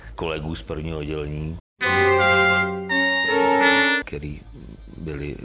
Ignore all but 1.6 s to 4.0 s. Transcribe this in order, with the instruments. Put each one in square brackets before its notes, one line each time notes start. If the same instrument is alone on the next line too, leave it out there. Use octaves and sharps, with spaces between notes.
[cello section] F#2 G4 C5 [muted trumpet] B3
[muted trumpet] F5
[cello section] C#4 [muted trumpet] A#5
[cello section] C#4 A4 A#4
[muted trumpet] D4